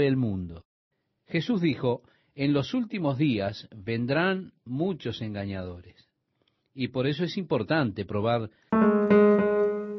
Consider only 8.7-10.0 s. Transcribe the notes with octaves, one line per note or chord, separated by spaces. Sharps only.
A3
G#3
G#3
G#3